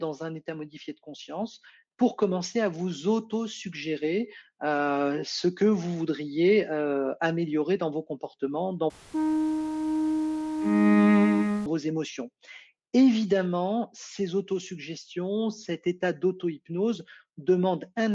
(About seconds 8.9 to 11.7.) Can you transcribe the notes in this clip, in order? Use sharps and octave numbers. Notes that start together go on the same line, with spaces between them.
D#4
G#3